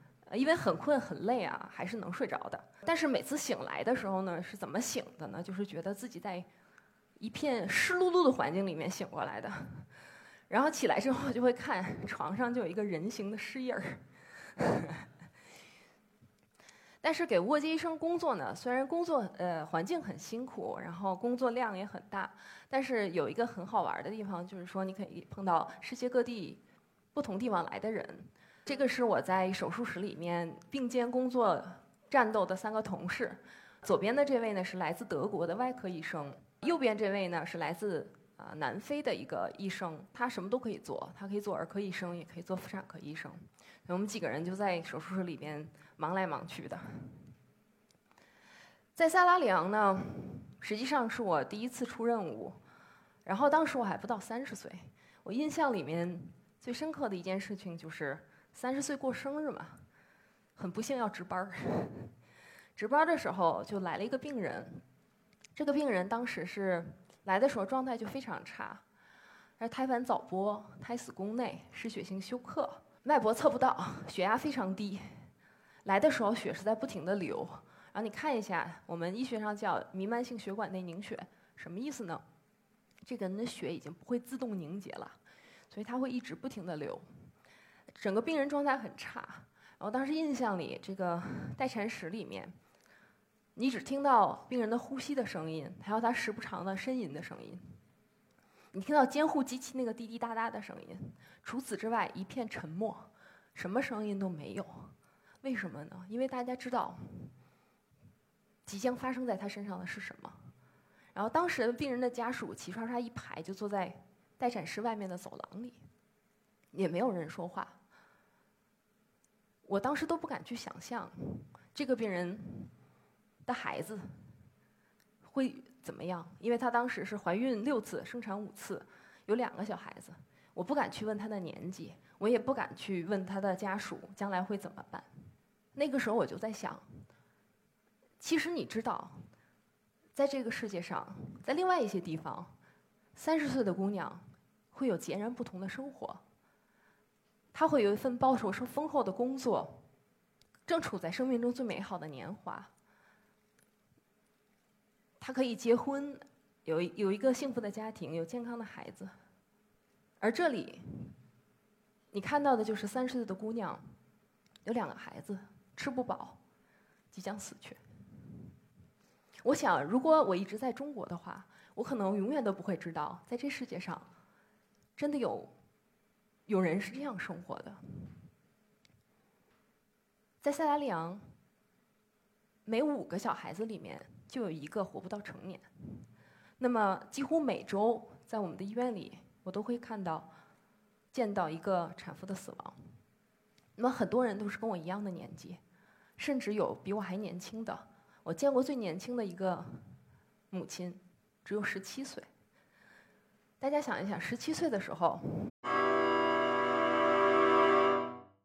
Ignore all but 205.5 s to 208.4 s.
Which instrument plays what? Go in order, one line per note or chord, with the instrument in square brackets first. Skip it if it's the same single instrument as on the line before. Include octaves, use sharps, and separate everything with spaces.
[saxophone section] G2 B2 E3 G3 E4